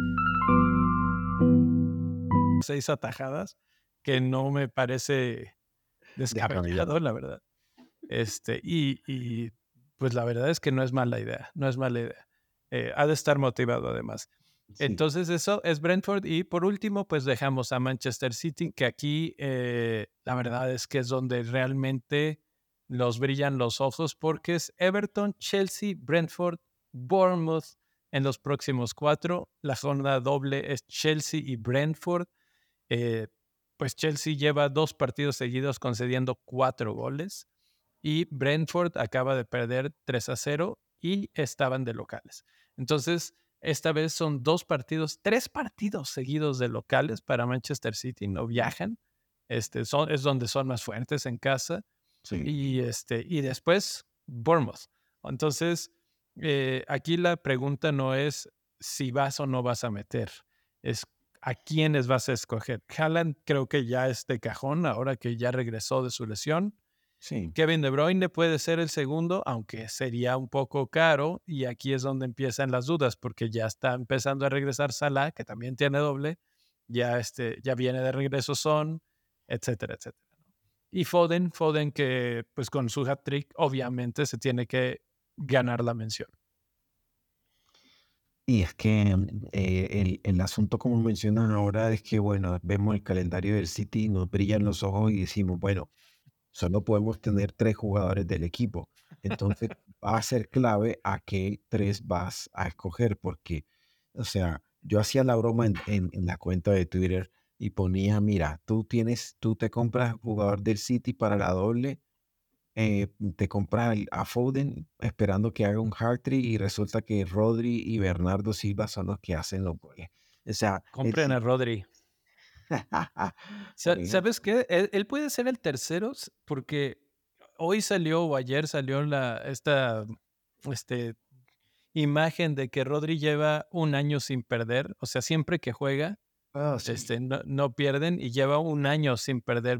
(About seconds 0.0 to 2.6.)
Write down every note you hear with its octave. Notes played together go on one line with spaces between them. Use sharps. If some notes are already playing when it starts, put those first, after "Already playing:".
Already playing: G1 G2 F3 B3 F6
E6
F6
E6
C6
G1 G2 F3 B3 D6
G2 E3 B3
G2 E3 B3 B5